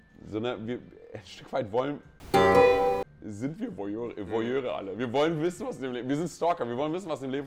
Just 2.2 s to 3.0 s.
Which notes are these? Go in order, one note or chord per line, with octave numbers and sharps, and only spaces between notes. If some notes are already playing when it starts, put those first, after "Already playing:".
F#2 G4
B4